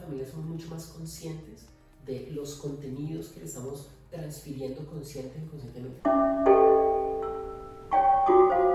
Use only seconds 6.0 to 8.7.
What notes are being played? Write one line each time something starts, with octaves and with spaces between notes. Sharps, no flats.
C#4 D5 E5 D6
G4 A4 B4 D5 D#5 G5
E6
C#5 D5 G5 C#6
F4 F#4 D6 D#6
C5 F5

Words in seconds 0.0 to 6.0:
familia son mucho más conscientes de los contenidos que le estamos transfiriendo consciente e inconscientemente